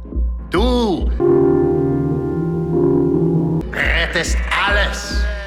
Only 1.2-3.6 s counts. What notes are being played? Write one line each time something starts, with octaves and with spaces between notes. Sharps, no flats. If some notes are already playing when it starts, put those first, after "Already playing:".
Already playing: C#3 F4 G4
D#2
D#2
C#3
D#2
D#2
E3
D#2
C#3 F4 G4
D#2
E3
D#2